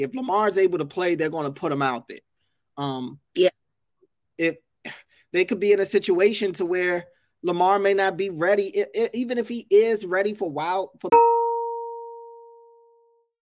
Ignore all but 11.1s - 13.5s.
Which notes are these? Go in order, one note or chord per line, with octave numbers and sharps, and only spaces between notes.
A#4 A#5